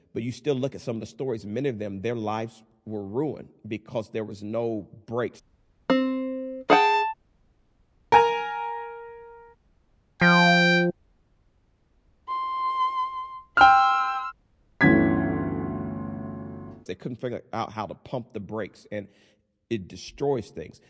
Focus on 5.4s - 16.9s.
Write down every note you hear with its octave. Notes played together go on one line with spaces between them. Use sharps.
C4
G#4 F#5 G5 A5
A#4 G#5 A#5
F3 G5
C6
G5 C6 E6 F6
G1 D2 E3 C#4 G#6 B6